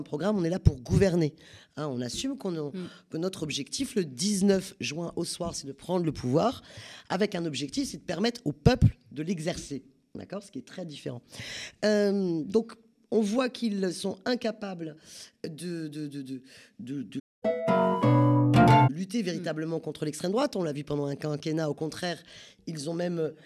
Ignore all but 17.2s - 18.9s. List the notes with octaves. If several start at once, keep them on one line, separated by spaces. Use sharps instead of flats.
B4 E5 F#5
F#3 A#3 B5
B2 D4 C#5
D#2 C3 F3 A3 A#3
C3 A4 F5 A5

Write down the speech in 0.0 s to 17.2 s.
un programme. On est là pour gouverner. Hein. on assume qu'on mm. que notre objectif le 19 juin au soir, c'est de prendre le pouvoir, avec un objectif, c'est de permettre au peuple de l'exercer. D'accord, ce qui est très différent. donc on voit qu'ils sont incapables de, de,